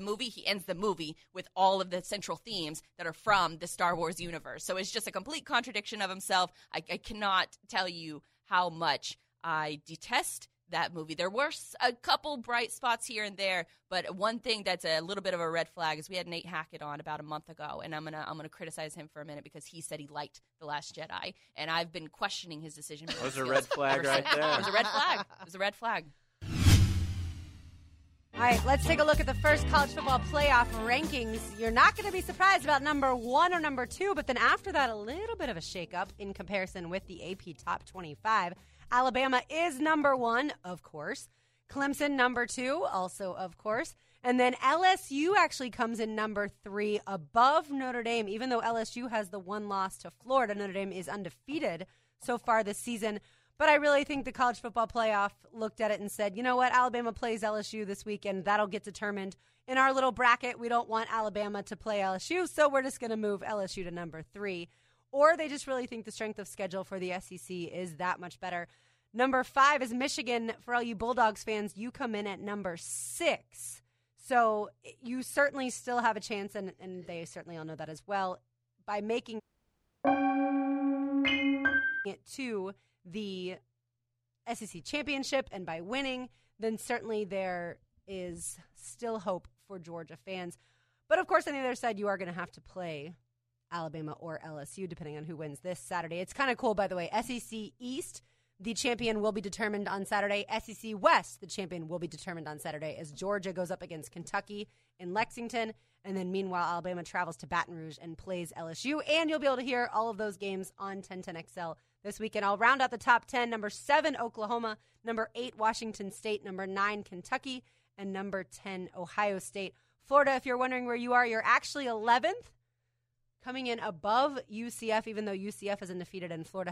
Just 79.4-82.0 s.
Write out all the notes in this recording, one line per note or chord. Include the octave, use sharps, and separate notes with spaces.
C#4 C#5 G5
C7 D#7 F#7
G6